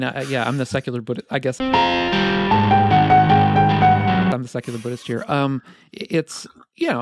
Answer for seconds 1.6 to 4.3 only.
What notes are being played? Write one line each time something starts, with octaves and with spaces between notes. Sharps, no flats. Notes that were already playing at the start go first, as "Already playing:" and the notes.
Already playing: C4
F4 A#5
G3
G#2 A5
G5
D#3 F#5
F#5
G#2 G5
G5
G3
F#5
F#3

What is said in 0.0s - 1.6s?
uh, yeah, I'm the secular Buddhist. I guess